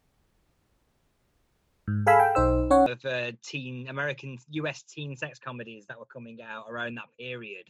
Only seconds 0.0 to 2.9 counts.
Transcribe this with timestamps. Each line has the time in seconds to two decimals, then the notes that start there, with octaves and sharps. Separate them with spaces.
1.88 G#2
2.07 G#4 A4 F5 G#5 B5 E6
2.20 G5
2.35 B1 D#4 C5 E6
2.70 C#4 C#5 F#5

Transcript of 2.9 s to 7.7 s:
of uh, teen American US teen sex comedies that were coming out around that period.